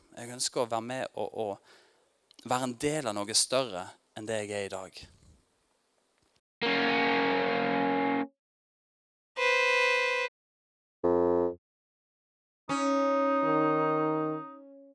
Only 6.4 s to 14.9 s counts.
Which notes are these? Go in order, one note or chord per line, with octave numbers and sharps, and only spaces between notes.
A#3 C#4
B4 C5
F2
C#4 D#4
D#3